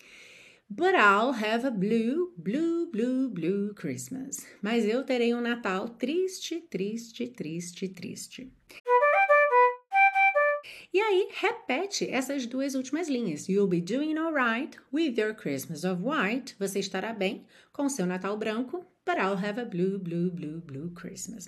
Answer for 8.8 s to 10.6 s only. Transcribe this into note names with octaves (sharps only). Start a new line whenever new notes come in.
B4
D5
G5
D5
B4
G5
G5
D5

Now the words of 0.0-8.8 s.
But I'll have a blue, blue, blue, blue Christmas. Mas eu terei um Natal triste, triste, triste, triste.